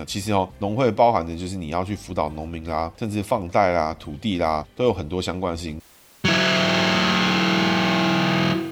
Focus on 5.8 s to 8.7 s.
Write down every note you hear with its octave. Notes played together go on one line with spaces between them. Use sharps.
F#3 E4